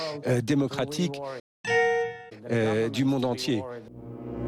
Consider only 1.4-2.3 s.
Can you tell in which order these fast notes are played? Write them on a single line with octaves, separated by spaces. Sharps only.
A5 A#4 F#5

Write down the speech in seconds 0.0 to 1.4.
euh, démocratiques